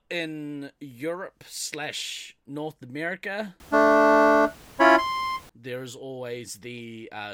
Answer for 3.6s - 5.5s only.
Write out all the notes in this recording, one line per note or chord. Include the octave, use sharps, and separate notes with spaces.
A3 D4
C#4 E4 F4 C#5 B5
C6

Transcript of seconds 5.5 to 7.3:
there is always the uh,